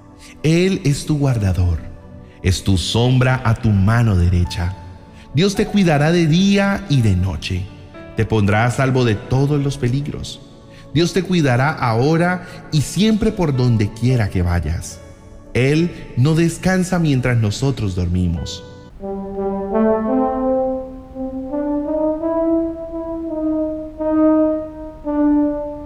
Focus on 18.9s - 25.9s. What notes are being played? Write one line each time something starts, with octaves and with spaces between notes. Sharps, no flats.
G3
G3
A3
C4
C4
D4
D#4
E4
E4
D#4
D#4
D4